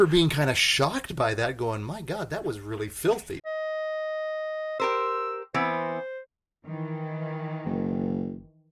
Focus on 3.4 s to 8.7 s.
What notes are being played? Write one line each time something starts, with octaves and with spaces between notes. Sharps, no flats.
D#5
G4 A#4 C5 E6
E3 B3 C4 C5
D#3 E3
F#1